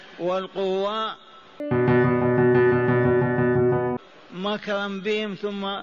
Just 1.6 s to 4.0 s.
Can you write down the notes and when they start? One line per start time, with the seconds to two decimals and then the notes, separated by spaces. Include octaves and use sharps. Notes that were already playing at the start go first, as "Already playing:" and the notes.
Already playing: D4
1.71 B2
1.88 B2
2.04 B2
2.21 B2
2.38 B2
2.55 B2
2.72 B2
2.88 B2
3.05 B2
3.21 B2
3.38 B2
3.55 B2
3.72 B2 B3